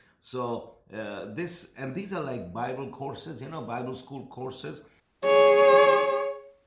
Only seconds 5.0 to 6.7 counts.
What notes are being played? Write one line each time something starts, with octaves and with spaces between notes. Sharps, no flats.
G#4 C#5